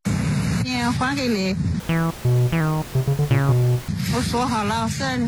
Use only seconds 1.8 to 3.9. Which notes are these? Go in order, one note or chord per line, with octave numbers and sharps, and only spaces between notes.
E3
B2
E3
D#3
C3
C#3
D3
A#2 C#3
B2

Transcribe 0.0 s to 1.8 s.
你还给你，